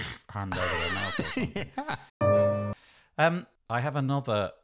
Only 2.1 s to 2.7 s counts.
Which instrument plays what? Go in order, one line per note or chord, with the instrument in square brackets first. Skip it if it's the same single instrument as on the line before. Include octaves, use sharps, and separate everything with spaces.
[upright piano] G#2 D5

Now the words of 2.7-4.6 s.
Um, I have another.